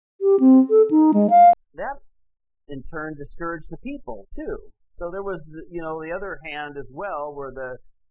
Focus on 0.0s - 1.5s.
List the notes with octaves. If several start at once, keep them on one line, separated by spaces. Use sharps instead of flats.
G4
C4
A4
D#4
G#3
F5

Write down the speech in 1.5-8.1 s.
that in turn discouraged the people too. So there was, the, you know, the other hand as well, where the